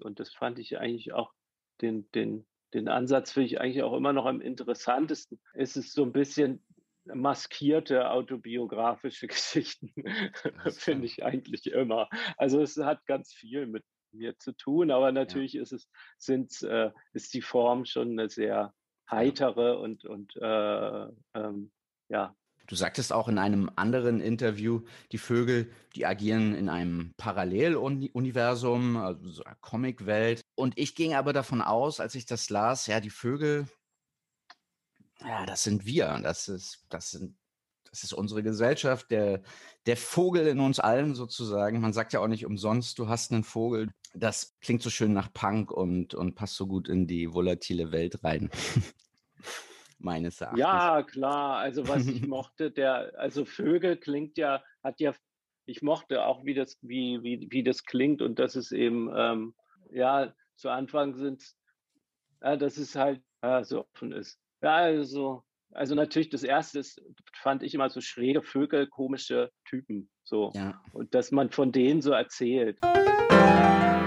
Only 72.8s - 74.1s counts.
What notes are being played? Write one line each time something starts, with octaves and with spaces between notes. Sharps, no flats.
F4
G4
G#4
A#4
F2 E3 G3 C5
G5
G#5
F5
G5
F5